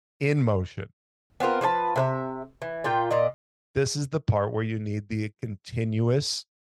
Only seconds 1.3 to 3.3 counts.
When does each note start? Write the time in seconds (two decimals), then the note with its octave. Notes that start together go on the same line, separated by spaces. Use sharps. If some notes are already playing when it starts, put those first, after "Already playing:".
1.40 B3 C4 F4 A#4
1.61 F3 B4 C#5 A5
1.96 C3 B4 E5
2.62 E3
2.84 A#2 F4 G5
3.11 A#2 D5 D#5